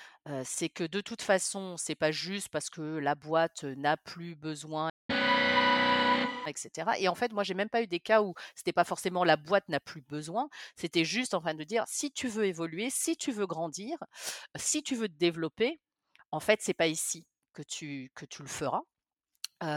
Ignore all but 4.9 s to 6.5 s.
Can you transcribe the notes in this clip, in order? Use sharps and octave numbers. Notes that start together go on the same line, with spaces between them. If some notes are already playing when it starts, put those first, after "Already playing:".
B3 C#4 B5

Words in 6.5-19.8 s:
etc. Et en fait, moi, j'ai même pas eu des cas où c'était pas forcément la boîte n'a plus besoin. C'était juste en train de dire si tu veux évoluer, si tu veux grandir, si tu veux te développer, en fait, c'est pas ici que tu que tu le feras.